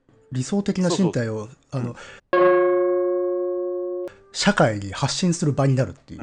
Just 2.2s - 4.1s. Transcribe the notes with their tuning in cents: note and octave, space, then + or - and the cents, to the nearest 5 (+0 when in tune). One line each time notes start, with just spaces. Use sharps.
F4 +35 C#5 -20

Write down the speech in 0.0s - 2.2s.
理想的な身体を、あの、うん